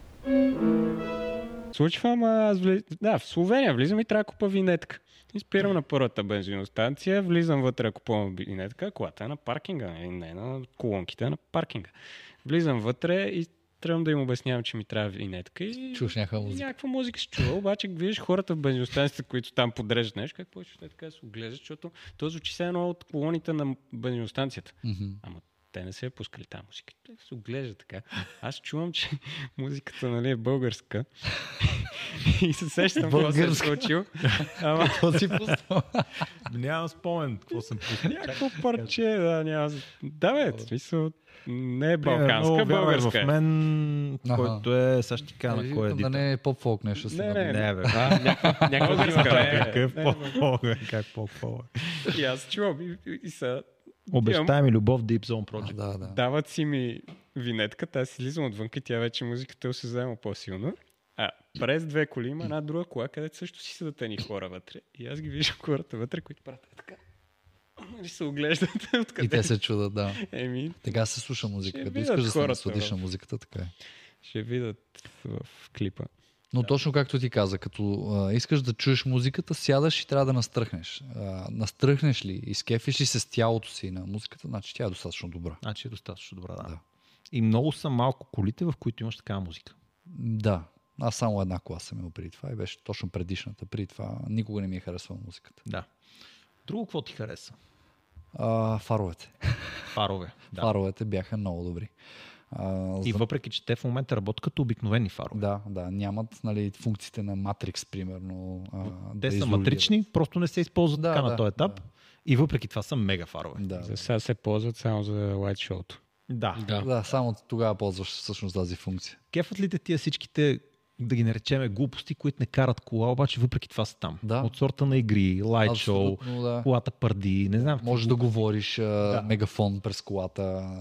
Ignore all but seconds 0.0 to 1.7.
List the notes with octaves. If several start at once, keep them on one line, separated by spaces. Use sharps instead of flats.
C4 C#5
D#3 E3 A3
G#4 B4 E5
A#3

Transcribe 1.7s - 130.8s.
случва, ама аз вли... да, в Словения влизам и трябва да купа винетка. И спирам на първата бензиностанция, влизам вътре, купувам винетка, колата е на паркинга, не, не на колонките, на паркинга. Влизам вътре и тръгвам да им обяснявам, че ми трябва винетка и Чуш някаква музика. някаква музика се чува, обаче виждаш хората в бензиностанцията, които там подреждат нещо, как почваш те така да се оглеждат, защото то звучи се едно от колоните на бензиностанцията. Мгм. Ама те не се е пускали там музика. Те се оглежда така. Аз чувам, че музиката нали, е българска. и се сещам какво се е случило. Ама Какво си пуснал? Нямам спомен какво съм пуснал. някакво парче, да, няма... Да, бе, в смисъл, не е Примерно, балканска, вярвай българска. В е. мен, Аха. който е, сега ще ти кажа на кой е да не е поп-фолк нещо. си Не, не, Не, бе. Някаква, българска. е. Какъв Не, по Как по И аз чувам и, и, и са... Обещай ми любов Deep Zone А, Project. да, да. Дават си ми винетката, аз излизам отвън и тя вече музиката е осезаема по-силно. А през две коли има една друга кола, където също си седат едни хора вътре. И аз ги виждам хората вътре, които правят е така. Нали се оглеждат откъде. И те се чудат, да. Еми, Така се слуша музика. Ще Като искаш да се насладиш на музиката, така е. ще видят в клипа. Но точно както ти каза, като а, искаш да чуеш музиката, сядаш и трябва да настръхнеш. А, настръхнеш ли, изкефиш ли се с тялото си на музиката, значи тя е достатъчно добра. Значи е достатъчно добра, да. Да. И много са малко колите, в които имаш такава музика. Да. Аз само една кола съм имал преди това и беше точно предишната. Преди това никога не ми е харесвала музиката. Да. Друго, какво ти хареса? А, фаровете. Фарове. Да. Фаровете бяха много добри. А, И за- въпреки, че те в момента работят като обикновени фарове. Да, да, нямат нали, функциите на Matrix, примерно. А, Те да са матрични, просто не се използват Да, така да, на този етап. И въпреки това са мега фарове. Да, За сега се ползват само за лайт шоуто. Да. Да. да, само тогава ползваш всъщност тази функция. Кефът ли те тия всичките, да ги наречеме глупости, които не карат кола, обаче въпреки това са там. Да. От сорта на игри, лайт шоу, да. колата пърди, не знам. Може да говориш а, мегафон през колата.